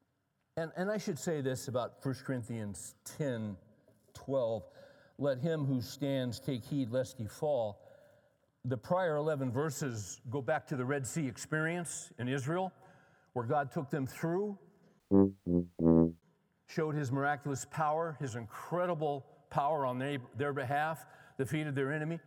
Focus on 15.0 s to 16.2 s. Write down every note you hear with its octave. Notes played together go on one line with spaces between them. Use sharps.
G2
F2
E2